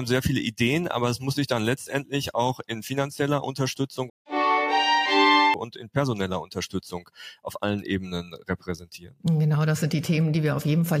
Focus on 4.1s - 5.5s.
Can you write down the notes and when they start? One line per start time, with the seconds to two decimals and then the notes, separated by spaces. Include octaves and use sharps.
4.30 D4 F#4 A4
4.69 G5 A#5
5.07 D4 G4 A5 C6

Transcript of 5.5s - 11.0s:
und in personeller Unterstützung auf allen Ebenen repräsentieren. Genau, das sind die Themen Themen, die wir auf jeden Fall